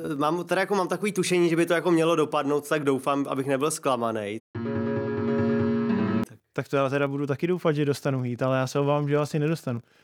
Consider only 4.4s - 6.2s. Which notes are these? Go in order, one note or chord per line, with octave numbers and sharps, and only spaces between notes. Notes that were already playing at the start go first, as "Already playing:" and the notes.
A#2
C#3
A#2
C#3
A#2
C#3
A#2
C#3
A#2
C#3
A#2
G2
A2
A#2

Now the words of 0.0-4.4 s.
mám, teda jako mám takový tušení, že by to jako mělo dopadnout, tak doufám, abych nebyl zklamaný.